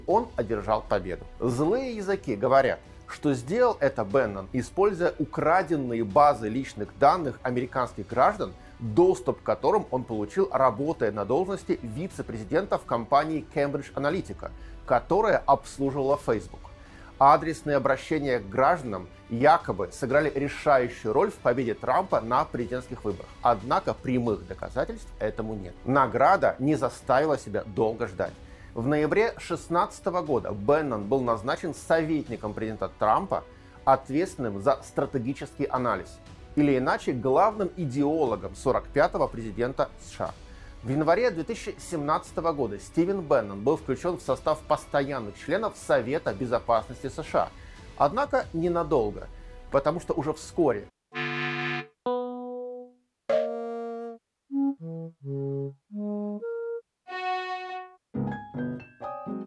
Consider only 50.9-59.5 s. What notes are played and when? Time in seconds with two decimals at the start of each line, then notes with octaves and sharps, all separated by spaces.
51.14 D3 B3 F4
52.06 B3
53.30 A#3 C#5 D#5
54.51 C#4
54.79 E3
55.21 C#3
55.91 G#3
56.41 A#4
57.10 F#4
58.14 C#2 G#2 G#3 A#3 B3
58.27 G#5 G#6
58.54 G1 B2 B3 G6
58.80 E7
59.00 C#5 D5 G5 G#5 D#6
59.26 F#3 G#3 C4